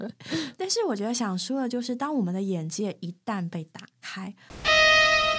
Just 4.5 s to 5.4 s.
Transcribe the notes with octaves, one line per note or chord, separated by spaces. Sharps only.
D#5 E5